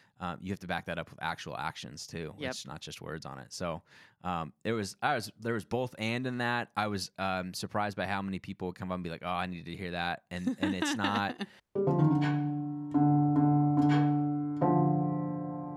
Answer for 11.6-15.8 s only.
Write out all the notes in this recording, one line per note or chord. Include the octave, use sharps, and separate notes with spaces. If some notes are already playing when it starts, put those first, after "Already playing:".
G3
F3
D#3
D3
D3
D3
D3
D3 F3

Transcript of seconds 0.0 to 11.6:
Um, you have to back that up with actual actions too. Yep. It's not just words on it. So um, it was I was there was both and in that. I was um, surprised by how many people would come up and be like, "Oh, I needed to hear that," and and it's not,